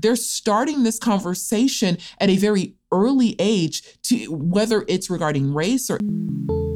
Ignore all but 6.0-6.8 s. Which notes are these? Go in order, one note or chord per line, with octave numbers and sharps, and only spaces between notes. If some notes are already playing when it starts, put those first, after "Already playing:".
Already playing: G#3
E3
C#3
E2 A4